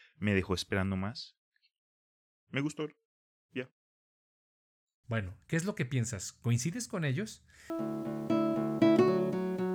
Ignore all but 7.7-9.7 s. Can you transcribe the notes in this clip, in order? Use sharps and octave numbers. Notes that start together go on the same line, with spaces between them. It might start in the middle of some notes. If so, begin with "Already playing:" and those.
Already playing: E4
D2
D2
D2 E4
D2
D2 E4
F#4
F#3
F#3
F#3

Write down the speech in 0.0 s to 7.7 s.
me dejó esperando más. Me gustó. Ya. Bueno, ¿qué es lo que piensas? ¿Coincides con ellos?